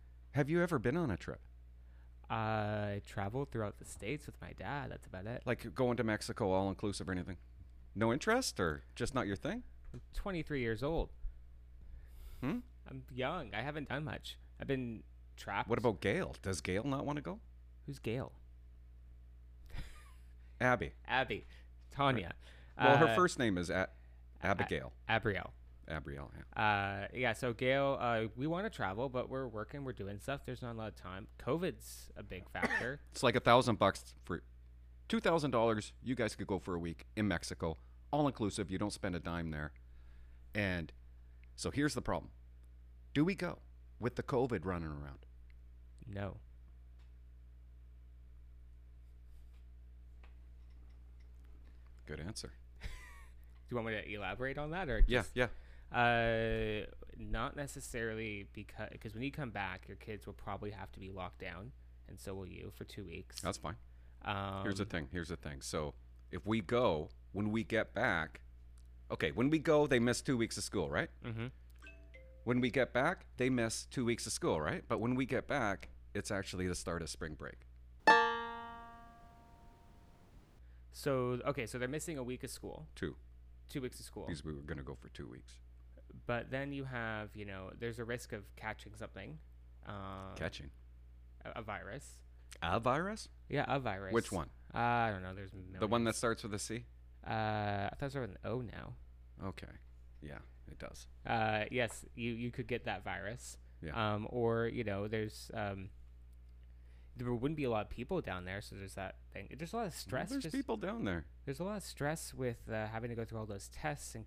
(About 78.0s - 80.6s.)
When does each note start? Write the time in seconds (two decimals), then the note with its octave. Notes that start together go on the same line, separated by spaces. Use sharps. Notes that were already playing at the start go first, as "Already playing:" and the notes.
78.07 A#3 A5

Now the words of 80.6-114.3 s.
So okay, so they're missing a week of school, Two, two weeks of school, because we were going to go for two weeks. But then you have you know there's a risk of catching something, um, Catching a, a virus. a virus? Yeah, a virus. Which one? Uh, I don't know. There's The one that starts with a C? Uh, I thought it was an O now. Okay. Yeah, it does. Uh, yes, you you could get that virus. Yeah. Um, or you know, there's um, there wouldn't be a lot of people down there, so there's that thing. There's a lot of stress. There's just, people down there. There's a lot of stress with uh, having to go through all those tests and